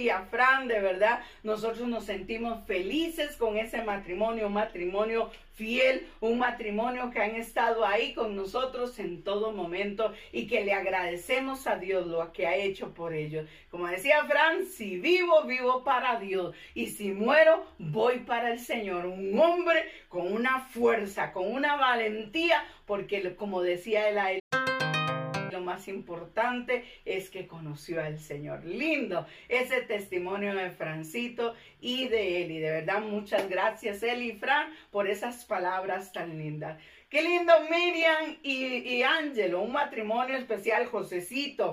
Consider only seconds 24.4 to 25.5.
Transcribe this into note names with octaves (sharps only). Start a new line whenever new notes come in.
C4 C5
C5
D#3 C5
D#5
C3
G3